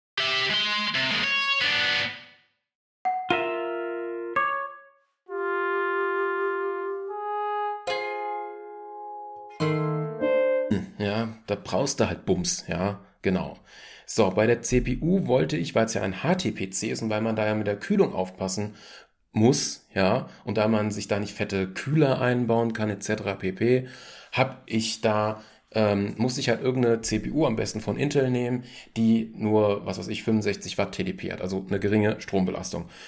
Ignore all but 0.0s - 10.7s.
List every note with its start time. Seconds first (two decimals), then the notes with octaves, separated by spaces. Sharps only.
0.18 G4 E5
0.50 G#3 C6
0.95 C3
1.11 D#2 G#3
1.24 C#5
1.61 B3 D4
3.05 F#5
3.30 F4 A#4 E5 D#7
4.36 C#5 D6
5.29 F4 G4
7.11 G#4
7.87 F4 G#4 C5
9.60 D#3 A3 A#3 C6
10.21 D4 C5